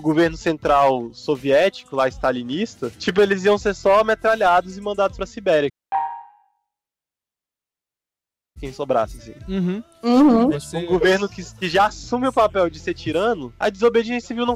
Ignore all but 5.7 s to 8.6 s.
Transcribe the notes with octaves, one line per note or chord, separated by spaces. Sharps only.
G5 G#5 A#5